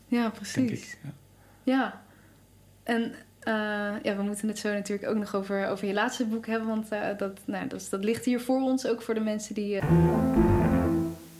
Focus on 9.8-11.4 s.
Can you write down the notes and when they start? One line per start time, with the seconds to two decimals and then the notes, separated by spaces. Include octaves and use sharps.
9.83 D3
9.89 E2 E3 F3
10.12 A3 C4
10.36 A1 A2 F3
10.48 G1 G2
10.60 E2 A3 C4
10.71 F2
10.83 E3